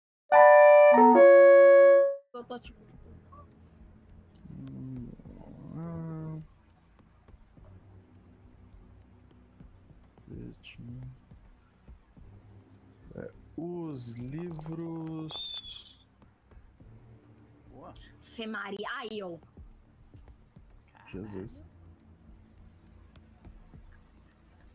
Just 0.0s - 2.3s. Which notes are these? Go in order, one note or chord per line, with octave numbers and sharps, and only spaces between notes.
D5 F#5 A5 B5
B3 A4 A#5
F4 C#5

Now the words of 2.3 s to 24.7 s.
Eu tô tipo. Ah. É, os livros. Boa. Femaria. Aí, ó. Jesus.